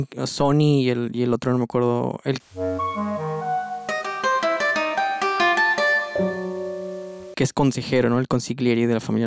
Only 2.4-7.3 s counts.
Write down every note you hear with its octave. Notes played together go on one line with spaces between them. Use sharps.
F#2
C#6
G#3
D#3
F#5
D#5
G4
C5
E4
D5
D#4
G5
G4
F4
A5
D5
F#3 D5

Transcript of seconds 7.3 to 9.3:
que es consejero, ¿no? El consigliere de la familia,